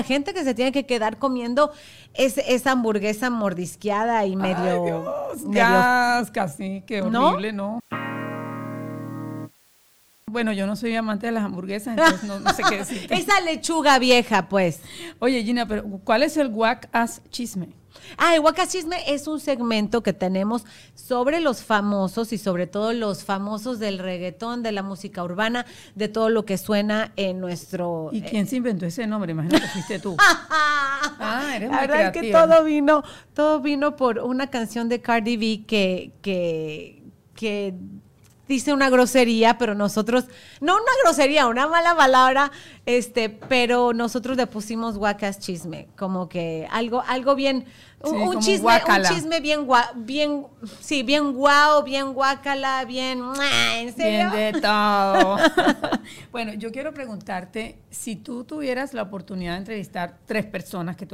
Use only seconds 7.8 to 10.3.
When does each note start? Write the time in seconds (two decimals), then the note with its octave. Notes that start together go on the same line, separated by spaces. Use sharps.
7.92 A#2 D#3 G#3 A#3 C#4 D#4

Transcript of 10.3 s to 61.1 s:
Bueno, yo no soy amante de las hamburguesas, entonces no, sé qué decir. esa lechuga vieja, pues. Oye, Gina, pero ¿cuál es el guac as chisme? Ah, el Chisme es un segmento que tenemos sobre los famosos y sobre todo los famosos del reggaetón, de la música urbana, de todo lo que suena en nuestro... ¿Y quién se inventó ese nombre? Imagino que fuiste tú. ah, eres La verdad es que todo vino, todo vino por una canción de Cardi B que, que, que dice una grosería, pero nosotros, no una grosería, una mala palabra, este, pero nosotros le pusimos guacas chisme, como que algo, algo bien, un, chisme, un chisme bien bien, sí, bien guau, bien guacala, bien, ¿en serio? Bien de todo. Bueno, yo quiero preguntarte, si tú tuvieras la oportunidad de entrevistar tres personas, que tú